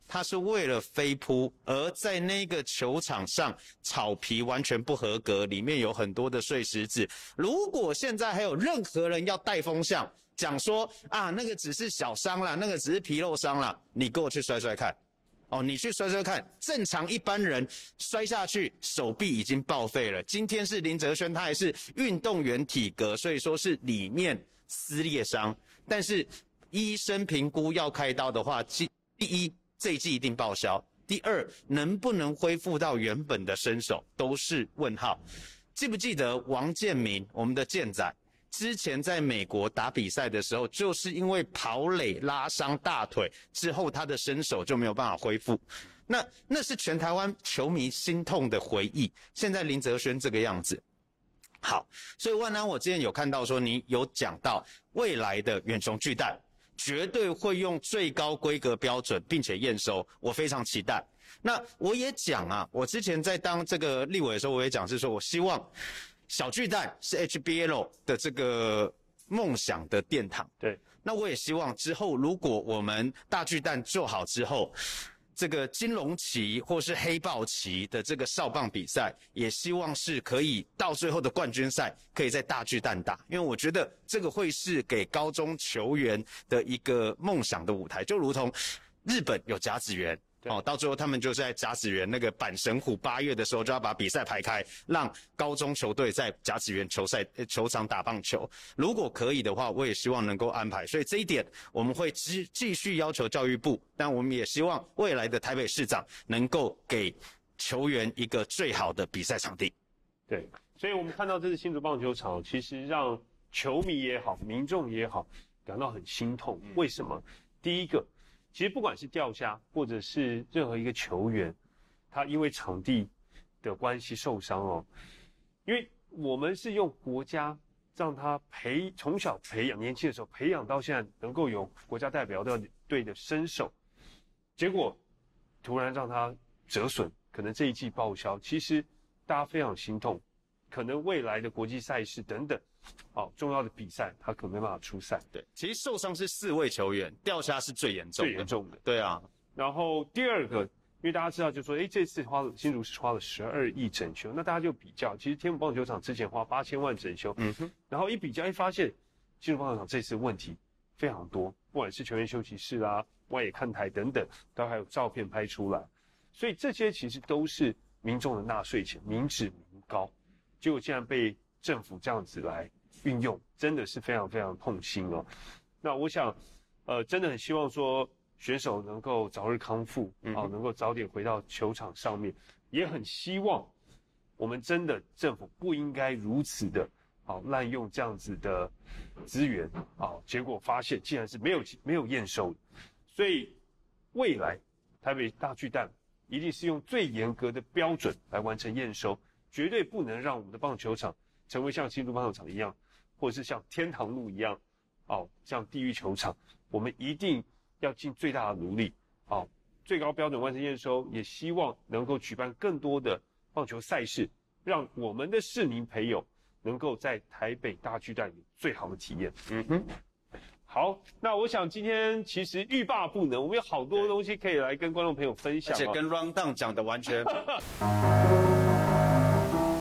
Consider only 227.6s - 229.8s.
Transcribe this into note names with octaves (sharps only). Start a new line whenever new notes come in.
G#2
G#1
F#3
G#1
G#2
G#1
C3
C2
E3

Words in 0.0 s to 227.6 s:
他是为了飞扑，而在那个球场上草皮完全不合格，里面有很多的碎石子。如果现在还有任何人要带风向，讲说啊，那个只是小伤啦，那个只是皮肉伤啦，你给我去摔摔看。哦，你去摔摔看，正常一般人摔下去手臂已经报废了。今天是林哲轩，他还是运动员体格，所以说是里面撕裂伤。但是医生评估要开刀的话，第第一。这一季一定报销。第二，能不能恢复到原本的身手都是问号。记不记得王建民，我们的健仔，之前在美国打比赛的时候，就是因为跑垒拉伤大腿之后，他的身手就没有办法恢复。那那是全台湾球迷心痛的回忆。现在林哲轩这个样子，好，所以万安，我之前有看到说你有讲到未来的远雄巨蛋。绝对会用最高规格标准，并且验收，我非常期待。那我也讲啊，我之前在当这个立委的时候，我也讲是说，我希望 小巨蛋是 HBL 的这个 梦想的殿堂。对，那我也希望之后，如果我们大巨蛋做好之后。这个金龙旗或是黑豹旗的这个哨棒比赛，也希望是可以到最后的冠军赛，可以在大巨蛋打，因为我觉得这个会是给高中球员的一个梦想的舞台，就如同日本有甲子园。哦，到最后他们就是在甲子园那个阪神虎，八月的时候就要把比赛排开，让高中球队在甲子园球赛球场打棒球。如果可以的话，我也希望能够安排。所以这一点我们会继继续要求教育部，但我们也希望未来的台北市长能够给球员一个最好的比赛场地。对，所以我们看到这次新竹棒球场，其实让球迷也好，民众也好，感到很心痛。为什么？第一个。其实不管是钓虾，或者是任何一个球员，他因为场地的关系受伤哦，因为我们是用国家让他培从小培养，年轻的时候培养到现在能够有国家代表队的身手，结果突然让他折损，可能这一季报销，其实大家非常心痛，可能未来的国际赛事等等，哦，重要的比赛他可能没办法出赛。对，其实受伤是四位球员，掉下是最严重的，最严重的。对啊，然后第二个，因为大家知道，就说，诶，这次花了新竹是花了十二亿整修，那大家就比较，其实天母棒球场之前花八千万整修，嗯哼，然后一比较，一发现新竹棒球场这次问题非常多，不管是球员休息室啦、外野看台等等，都还有照片拍出来，所以这些其实都是民众的纳税钱，民脂民膏，结果竟然被政府这样子来运用，真的是非常非常痛心哦。那我想，呃，真的很希望说选手能够早日康复，啊，能够早点回到球场上面，也很希望我们真的政府不应该如此的。好，滥用这样子的资源，好，结果发现竟然是没有没有验收的，所以未来台北大巨蛋一定是用最严格的标准来完成验收，绝对不能让我们的棒球场成为像新竹棒球场一样，或者是像天堂路一样，哦，像地狱球场，我们一定要尽最大的努力，哦，最高标准完成验收，也希望能够举办更多的棒球赛事，让我们的市民朋友。能够在台北大巨蛋有最好的体验。嗯哼，好，那我想今天其实欲罢不能，我们有好多东西可以来跟观众朋友分享，而且跟 rundown 讲的完全